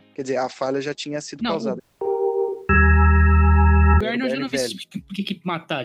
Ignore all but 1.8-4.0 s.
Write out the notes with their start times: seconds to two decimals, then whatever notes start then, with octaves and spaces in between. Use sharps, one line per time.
2.01 G4 A#4
2.69 D#2 G3 G#5 A#5 E6